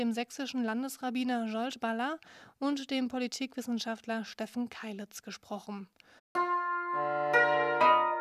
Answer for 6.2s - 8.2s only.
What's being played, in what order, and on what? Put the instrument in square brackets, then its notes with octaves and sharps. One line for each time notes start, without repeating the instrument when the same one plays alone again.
[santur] F4
[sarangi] D3
[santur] A#4
[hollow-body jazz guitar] D#5 B5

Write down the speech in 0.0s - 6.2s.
dem sächsischen Landesrabbiner Jolt Ballard und dem Politikwissenschaftler Steffen Keilitz gesprochen.